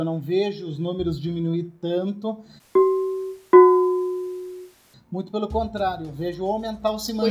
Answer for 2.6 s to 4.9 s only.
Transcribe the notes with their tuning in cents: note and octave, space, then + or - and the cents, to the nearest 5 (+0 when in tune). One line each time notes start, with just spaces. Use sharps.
F#4 +45
F#4 -25